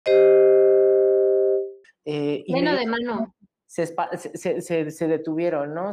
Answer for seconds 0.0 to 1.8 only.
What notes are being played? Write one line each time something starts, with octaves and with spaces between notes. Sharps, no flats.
G4 C5 D#5